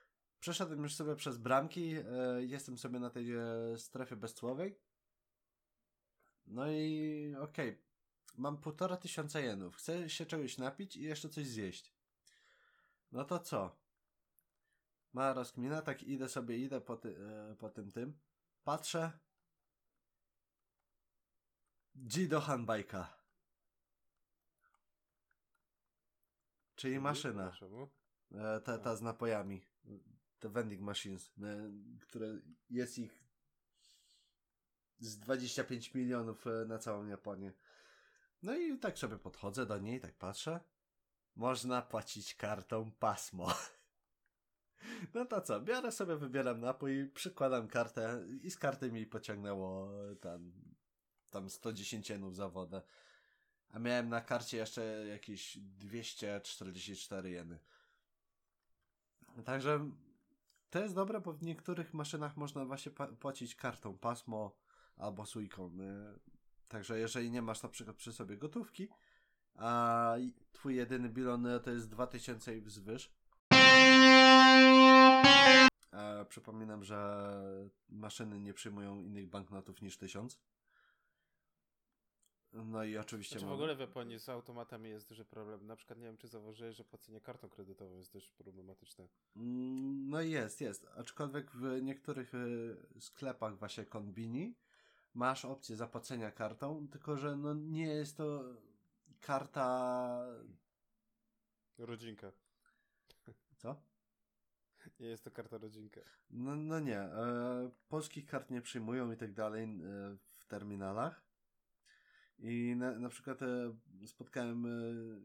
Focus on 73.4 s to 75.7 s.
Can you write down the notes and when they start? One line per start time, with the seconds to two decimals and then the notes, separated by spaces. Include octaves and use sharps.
73.53 C4
75.24 C#4
75.46 C4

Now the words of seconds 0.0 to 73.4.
przeszedłem już sobie przez bramki, e, jestem sobie na tej e, strefie bezcłowej. No i okej, okay. Mam półtora tysiąca jenów, chcę się czegoś napić i jeszcze coś zjeść. No to co? Ma rozkmina, tak idę sobie, idę po, ty, e, po tym tym. Patrzę. Jido Hanbajka. Czyli maszyna. E, ta, ta z napojami te vending machines, które jest ich z 25 milionów e, na całą Japonię. No i tak sobie podchodzę do niej, tak patrzę. Można płacić kartą pasmo. No to co, biorę sobie, wybieram napój, przykładam kartę i z karty mi pociągnęło tam, tam 110 jenów za wodę. A miałem na karcie jeszcze jakieś 244 jeny. Także to jest dobre, bo w niektórych maszynach można właśnie płacić kartą pasmo albo sujką. Także jeżeli nie masz na przykład przy sobie gotówki a twój jedyny bilon to jest 2000 i wzwyż.